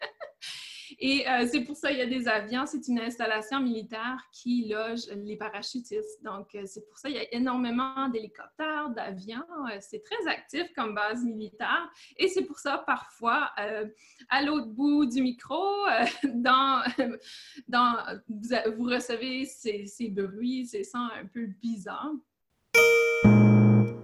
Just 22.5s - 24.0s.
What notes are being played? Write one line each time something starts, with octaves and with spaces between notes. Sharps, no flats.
A#4 D#5
A#2 G#3